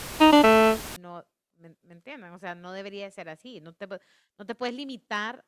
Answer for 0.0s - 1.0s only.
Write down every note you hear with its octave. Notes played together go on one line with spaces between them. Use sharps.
D#4
D4
A3